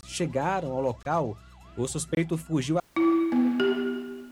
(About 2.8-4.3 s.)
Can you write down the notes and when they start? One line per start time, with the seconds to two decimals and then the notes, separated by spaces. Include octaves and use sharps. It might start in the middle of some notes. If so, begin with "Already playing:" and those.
2.96 E4
3.32 B3
3.60 G4